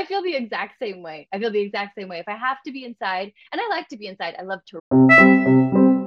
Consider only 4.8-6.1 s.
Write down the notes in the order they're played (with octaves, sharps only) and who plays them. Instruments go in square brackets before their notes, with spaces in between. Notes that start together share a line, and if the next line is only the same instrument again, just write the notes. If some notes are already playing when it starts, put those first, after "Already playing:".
[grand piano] C3
[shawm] E5
[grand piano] G3 C4
C3
G3 C4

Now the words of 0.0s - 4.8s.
feel the exact same way. I feel the exact same way. If I have to be inside, and I like to be inside, I love to